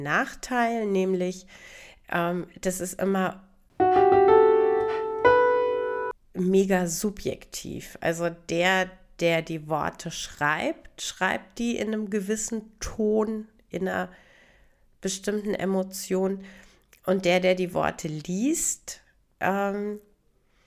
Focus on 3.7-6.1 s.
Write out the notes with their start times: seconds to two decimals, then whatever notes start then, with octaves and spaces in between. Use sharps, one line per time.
3.80 F#4
3.96 G4
4.12 G4
4.28 A4
5.25 B4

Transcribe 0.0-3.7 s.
Nachteil, nämlich ähm, das ist immer